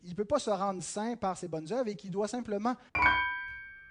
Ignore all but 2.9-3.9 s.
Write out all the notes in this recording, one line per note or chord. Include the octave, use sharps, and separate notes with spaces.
B5 G6 C#7 D7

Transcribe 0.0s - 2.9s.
Il ne peut pas se rendre saint par ses bonnes œuvres et qu'il doit simplement